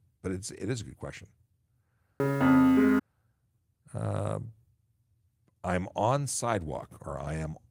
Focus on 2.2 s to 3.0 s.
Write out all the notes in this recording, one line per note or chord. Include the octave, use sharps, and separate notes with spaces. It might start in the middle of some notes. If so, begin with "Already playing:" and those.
Already playing: C#3
F2
G#3